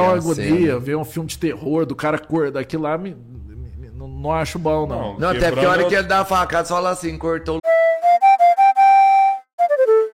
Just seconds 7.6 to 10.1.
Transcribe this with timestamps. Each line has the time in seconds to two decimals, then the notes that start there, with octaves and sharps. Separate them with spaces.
7.65 E5
8.03 F5
8.22 G5
8.39 F5
8.58 G5
8.76 G5
9.59 F5
9.69 D5
9.78 C5
9.87 A4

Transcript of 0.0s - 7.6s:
uma agonia, ver um filme de terror do cara cor daquilo lá me, não, não acho bom, não. Não, até porque a hora que ele dá a facada, você fala assim, cortou o